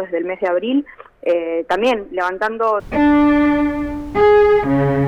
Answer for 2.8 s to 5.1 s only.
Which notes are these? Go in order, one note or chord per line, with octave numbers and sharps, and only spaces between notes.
D4
G#4
C#3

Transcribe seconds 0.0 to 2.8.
desde el mes de abril, eh, también levantando